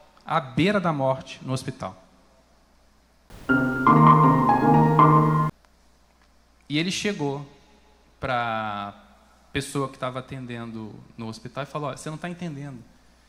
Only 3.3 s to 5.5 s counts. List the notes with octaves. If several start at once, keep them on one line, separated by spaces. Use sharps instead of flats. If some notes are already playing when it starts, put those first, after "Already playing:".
C3 F6
D#3 A#3 C6
A#5
C6
C3 A#5
G#5
D#3 A#3
A#5
D#3 C6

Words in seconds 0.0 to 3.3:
à beira da morte, no hospital.